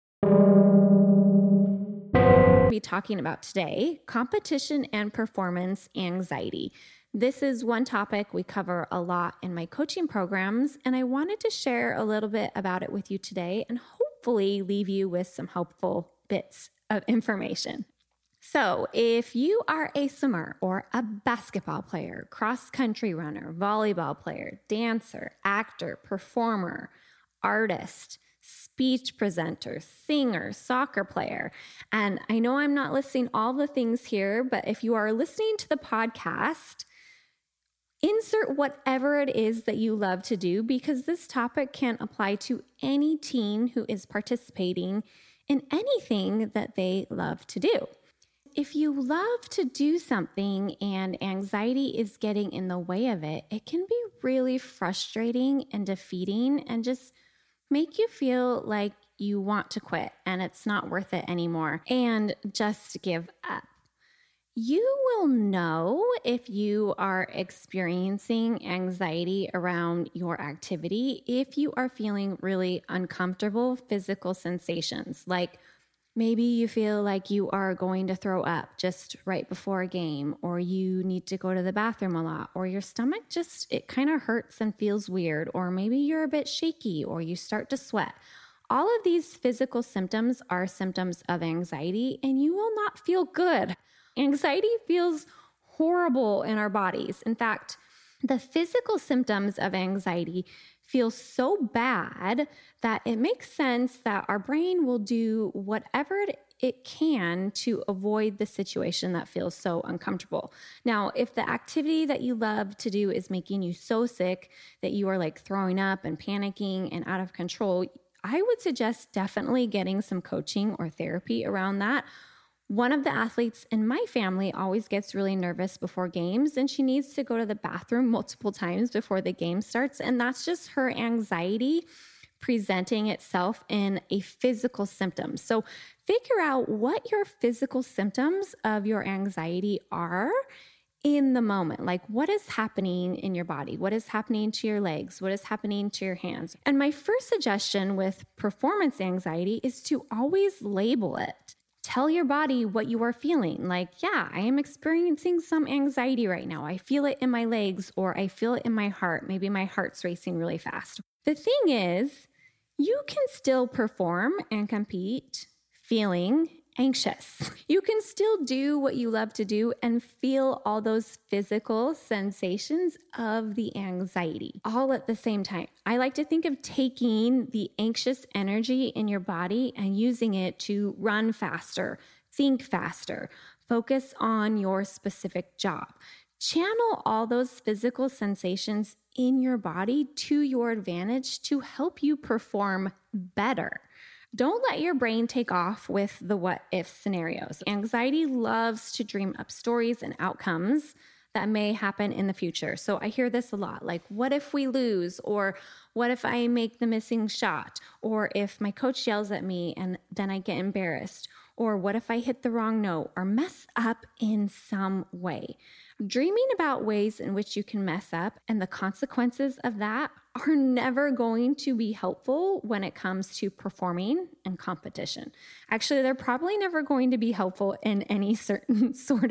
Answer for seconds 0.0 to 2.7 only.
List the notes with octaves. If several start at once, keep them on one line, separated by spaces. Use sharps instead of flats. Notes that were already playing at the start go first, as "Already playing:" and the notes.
E3 G3 G#3
G#1 F#2 F3 B3 C5 B6